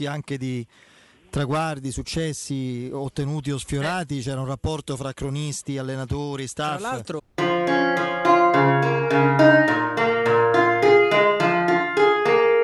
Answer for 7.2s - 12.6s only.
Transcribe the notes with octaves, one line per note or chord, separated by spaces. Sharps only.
F3
C#4
F3
F4
C#3
A#3
C#3
D#4
A#2
A#3
A#2
F4
G#4
G#3
F3
F4
G#4
A#3